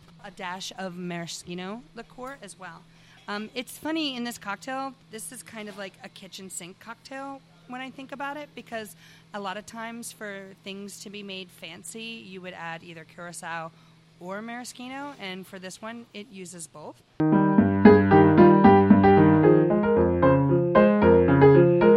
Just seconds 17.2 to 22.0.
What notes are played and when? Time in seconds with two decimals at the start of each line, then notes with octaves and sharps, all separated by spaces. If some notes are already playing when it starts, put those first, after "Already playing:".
Already playing: D#3
17.32 G3
17.58 G2
17.85 G2 G#4
18.11 D#3 G4
18.38 G3 F4
18.64 G2 G4
18.90 G2
19.03 G4
19.17 D#3
19.43 F3 G#4
19.70 G#3
19.83 A#4
19.96 F2
20.22 C#3 C5
20.49 F3
20.75 G#3 C5
21.02 F2 A#4
21.28 C#3
21.41 G#4
21.55 F3
21.81 G#3 A#4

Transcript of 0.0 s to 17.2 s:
a dash of maraschino liqueur as well. Um, it's funny in this cocktail, this is kind of like a kitchen sink cocktail when I think about it because a lot of times for things to be made fancy, you would add either curacao or maraschino, and for this one, it uses both.